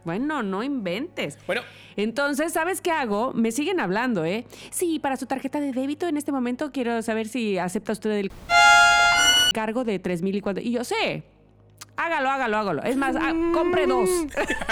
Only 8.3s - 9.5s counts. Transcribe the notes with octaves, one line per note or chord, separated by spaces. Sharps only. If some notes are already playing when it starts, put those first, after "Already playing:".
F5 G#5
F#6